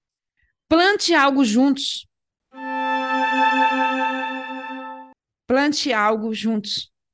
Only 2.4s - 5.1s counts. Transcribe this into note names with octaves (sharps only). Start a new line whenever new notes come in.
C4 A5